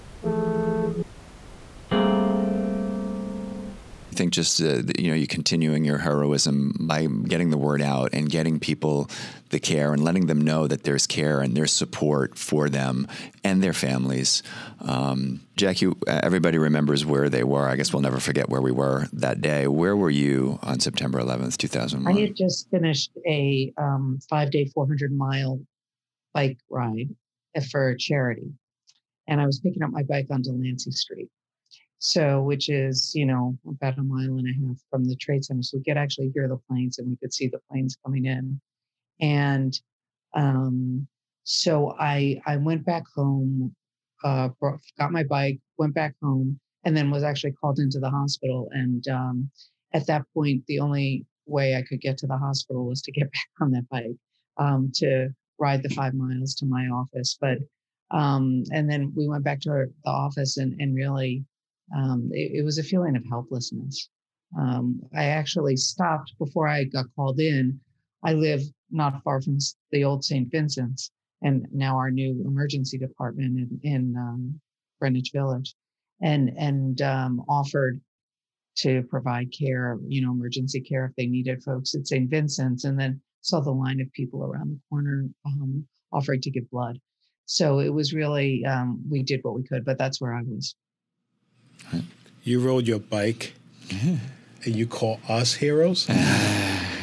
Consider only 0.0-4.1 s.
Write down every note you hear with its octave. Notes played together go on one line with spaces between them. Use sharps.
E3 F3 A3 G#4
G3 A3 A#3 C4 G#4 A#4